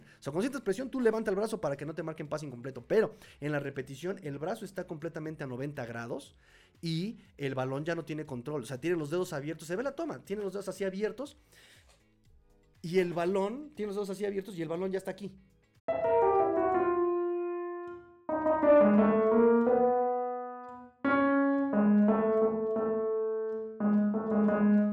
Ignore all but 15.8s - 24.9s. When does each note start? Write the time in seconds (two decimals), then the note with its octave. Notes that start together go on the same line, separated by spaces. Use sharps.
15.88 E5
16.04 A#4
16.22 G4
16.40 E4
16.57 F#4
16.74 F4
18.29 D#4
18.46 D#4
18.63 D4
18.81 G#3
18.98 A3
19.31 A#3
19.66 B3
21.04 C#4
21.73 G#3
22.08 A3
22.42 A3
22.76 A3
23.80 G#3
24.14 A3
24.31 G#3
24.48 G#3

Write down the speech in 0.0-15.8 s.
O sea, cuando sientes presión, tú levanta el brazo para que no te marquen pase incompleto. Pero en la repetición, el brazo está completamente a 90 grados y el balón ya no tiene control. O sea, tiene los dedos abiertos. Se ve la toma. Tiene los dedos así abiertos. Y el balón, tiene los dedos así abiertos y el balón ya está aquí.